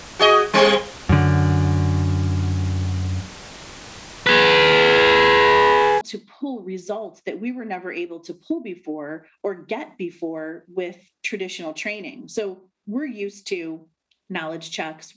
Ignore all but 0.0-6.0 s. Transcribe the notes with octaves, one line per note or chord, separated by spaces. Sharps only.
F#4 G#4 D#5
G3 G#3 C4
F#2 D3
G#4 B4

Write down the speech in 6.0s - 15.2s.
to pull results that we were never able to pull before or get before with traditional training. So we're used to knowledge checks.